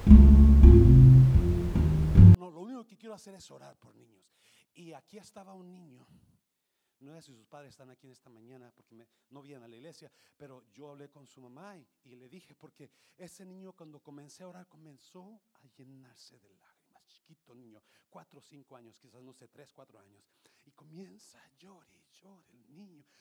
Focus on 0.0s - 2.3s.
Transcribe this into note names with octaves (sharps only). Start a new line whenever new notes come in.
C#2 A3
G#1 F4
C3
F2
D#2
G2 F3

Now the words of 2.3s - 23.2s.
No, lo único que quiero hacer es orar por niños. Y aquí estaba un niño no sé si sus padres están aquí en esta mañana porque no vienen a la iglesia, pero yo hablé con su mamá y, le dije, porque ese niño cuando comencé a orar comenzó a llenarse de lágrimas, chiquito niño, cuatro o cinco años, quizás no sé, tres, cuatro años, y comienza a llore, llore el niño,